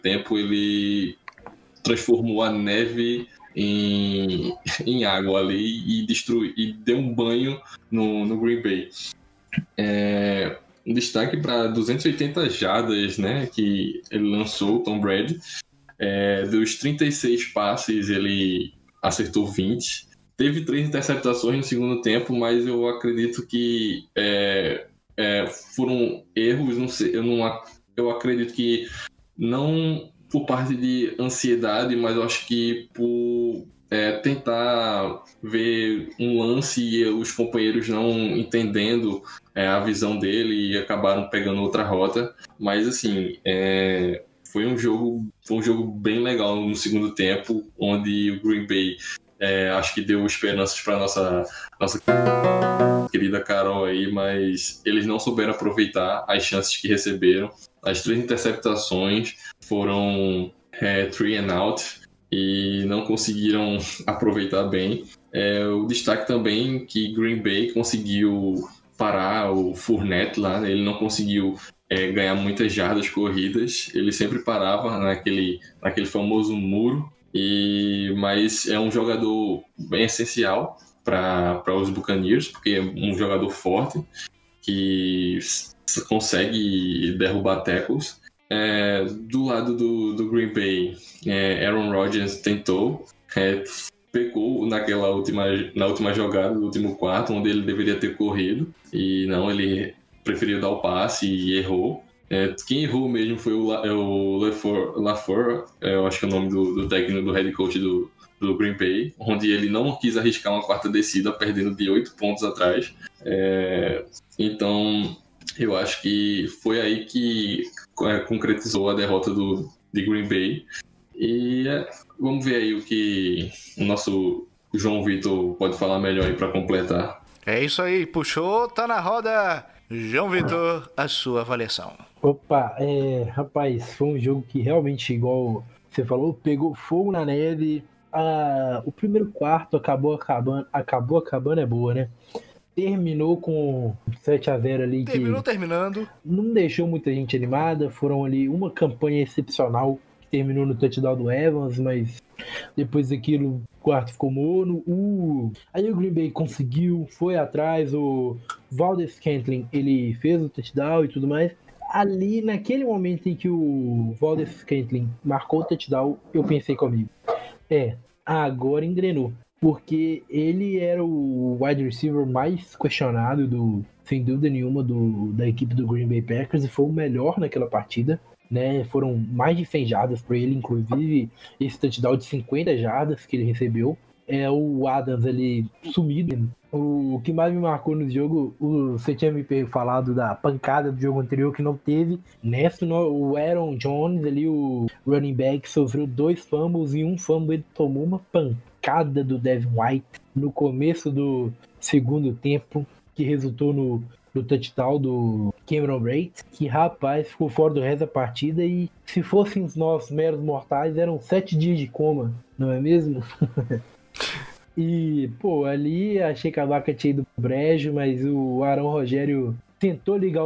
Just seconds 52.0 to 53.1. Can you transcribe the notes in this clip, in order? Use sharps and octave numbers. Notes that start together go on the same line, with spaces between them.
B2 F4
B3
F#3
B3
B2